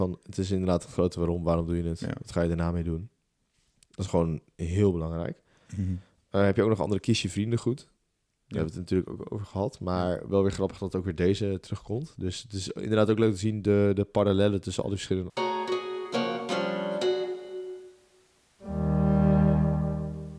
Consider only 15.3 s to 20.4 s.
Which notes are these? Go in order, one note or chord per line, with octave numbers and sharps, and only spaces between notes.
A3 F#4 G#4 C#5 A#5
F#4 G#4
C#3 F3 A#3 C#5 F#5
F3 G3 C#4 D4
F#4 G#4
D#2 G3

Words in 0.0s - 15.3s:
Van, het is inderdaad het grote waarom. Waarom doe je het? Ja. Wat ga je daarna mee doen? Dat is gewoon heel belangrijk. Mhm. Eh, heb je ook nog andere kies je vrienden goed? Daar hebben we het natuurlijk ook over gehad. Maar wel weer grappig dat ook weer deze terugkomt. Dus het is inderdaad ook leuk te zien de, de parallellen tussen al die verschillende